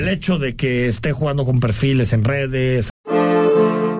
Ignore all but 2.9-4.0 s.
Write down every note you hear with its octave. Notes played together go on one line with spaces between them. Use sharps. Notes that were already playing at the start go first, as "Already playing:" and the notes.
F3 A3 D4 A4
D3 F3 A3